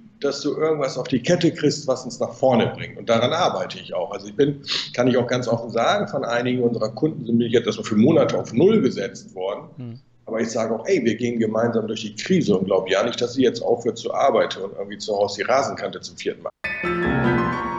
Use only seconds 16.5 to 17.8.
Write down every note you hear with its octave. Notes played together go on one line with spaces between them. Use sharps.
A6 B6 C#7 D#7
F3 E6 A6
C2 A#2 G#6
F3 B3 G6 B6
C6
A#5 C#6